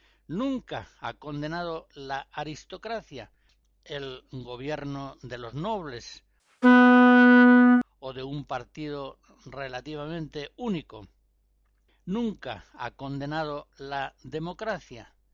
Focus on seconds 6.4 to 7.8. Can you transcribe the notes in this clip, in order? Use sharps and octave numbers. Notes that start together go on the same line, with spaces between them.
B3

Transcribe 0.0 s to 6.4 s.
nunca ha condenado la aristocracia, el gobierno de los nobles